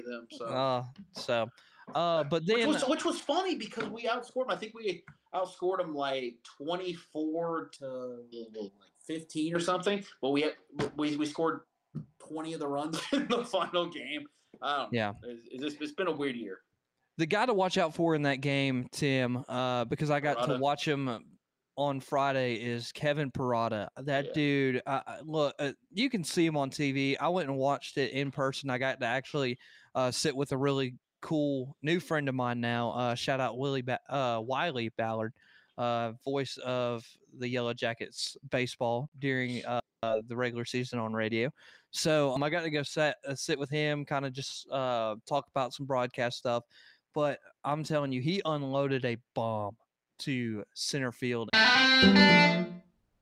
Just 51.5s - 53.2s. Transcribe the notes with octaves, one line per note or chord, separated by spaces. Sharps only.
A3
B3
C4
G3 B3
B3 D4
F3 A3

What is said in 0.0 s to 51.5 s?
them. So Uh, so, uh, but which then was, which was funny because we outscored them. I think we outscored them like twenty four to like fifteen or something. But we had, we we scored twenty of the runs in the final game. Yeah. It's, it's, it's been a weird year. the guy to watch out for in that game, Tim, uh, because I got to watch him on Friday, is Kevin Parada. That Yeah. dude, uh, uh, look, uh, you can see him on TV. I went and watched it in person. I got to actually uh, sit with a really cool new friend of mine now. Uh, shout out Willie ba- uh, Wiley Ballard, uh, voice of the Yellow Jackets baseball during uh, uh, the regular season on radio. So um, I got to go sit uh, sit with him, kind of just uh, talk about some broadcast stuff. But I'm telling you, he unloaded a bomb to center field